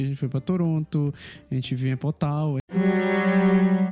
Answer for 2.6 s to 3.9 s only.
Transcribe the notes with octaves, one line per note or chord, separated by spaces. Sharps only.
F#3 G3